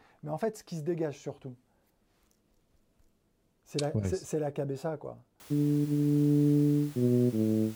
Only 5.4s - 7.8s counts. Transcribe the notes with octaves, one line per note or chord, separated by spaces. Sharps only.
D3
D3
B2
A2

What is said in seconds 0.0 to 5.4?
mais en fait, ce qui se dégage surtout, c'est la, c'est la cabeza, quoi.